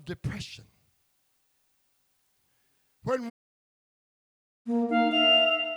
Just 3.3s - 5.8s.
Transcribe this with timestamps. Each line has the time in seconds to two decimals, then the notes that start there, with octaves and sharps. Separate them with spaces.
4.67 A#3
4.90 D#4 F5
5.12 E5 F7